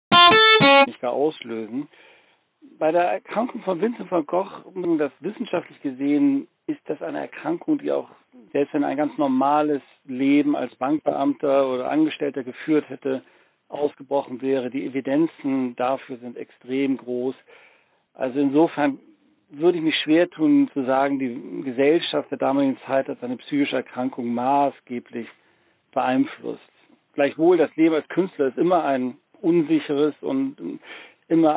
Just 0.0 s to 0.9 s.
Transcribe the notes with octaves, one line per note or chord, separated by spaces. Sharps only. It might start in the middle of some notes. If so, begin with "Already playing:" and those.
F4
A4
C#4